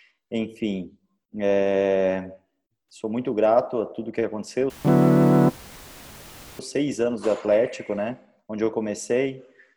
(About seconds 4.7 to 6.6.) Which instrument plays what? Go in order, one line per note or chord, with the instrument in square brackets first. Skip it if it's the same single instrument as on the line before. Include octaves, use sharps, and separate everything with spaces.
[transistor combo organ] D3 F#3 B3 E4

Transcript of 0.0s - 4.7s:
Enfim, é, sou muito grato a tudo que aconteceu.